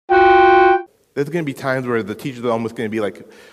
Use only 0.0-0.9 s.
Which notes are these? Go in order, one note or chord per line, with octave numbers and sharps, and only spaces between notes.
F4 F#4 G5